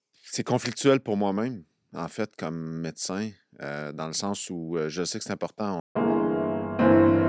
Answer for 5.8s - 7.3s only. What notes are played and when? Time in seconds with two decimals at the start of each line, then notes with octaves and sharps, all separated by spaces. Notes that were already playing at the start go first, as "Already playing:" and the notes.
5.95 G1 G2 E3 G#3 A#3
6.79 G1 G2 E3 A#3 C4